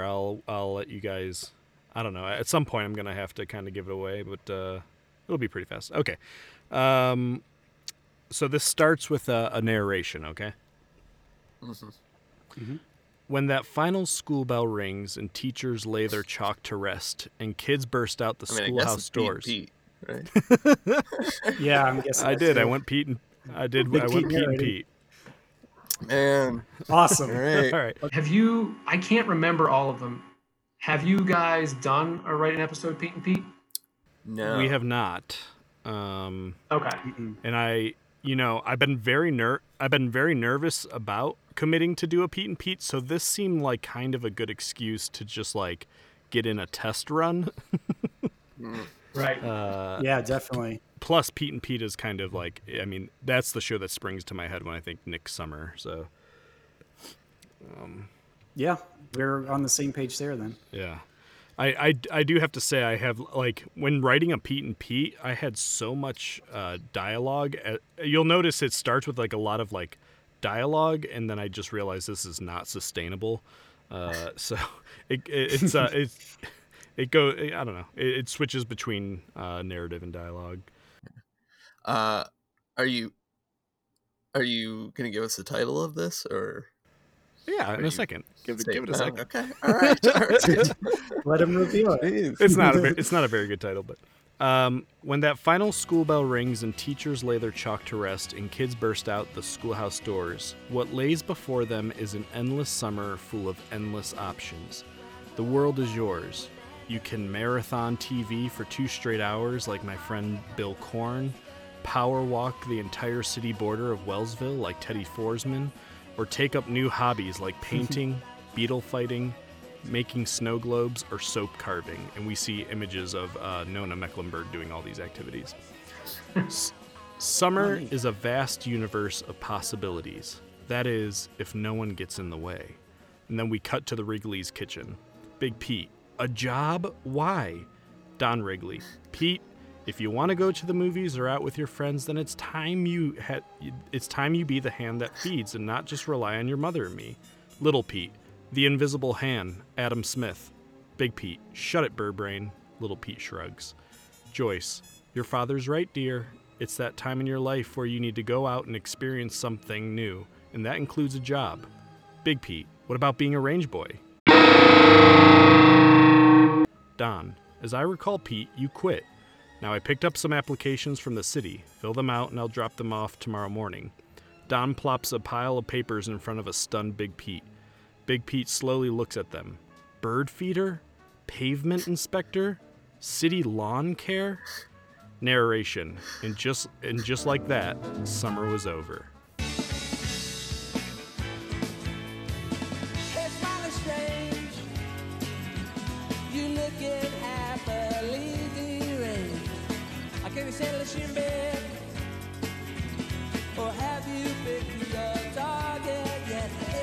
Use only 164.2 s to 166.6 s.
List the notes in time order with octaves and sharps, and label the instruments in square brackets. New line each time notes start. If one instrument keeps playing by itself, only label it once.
[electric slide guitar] D#4 A#4 B4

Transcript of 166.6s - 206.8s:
Don, as I recall, Pete, you quit. Now I picked up some applications from the city. Fill them out and I'll drop them off tomorrow morning. Don plops a pile of papers in front of a stunned Big Pete. Big Pete slowly looks at them. Bird feeder? Pavement inspector? City lawn care? Narration. And just and just like that, summer was over.